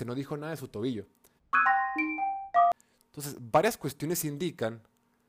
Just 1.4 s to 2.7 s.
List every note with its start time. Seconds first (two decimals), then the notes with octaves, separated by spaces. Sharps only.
1.53 C#6 D#6 E6 F#6 G#6 D#7
1.66 G5 C6 A#6
1.96 D#4 D7
2.18 G5
2.54 F5 D6 D#6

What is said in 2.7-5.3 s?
Entonces, varias cuestiones indican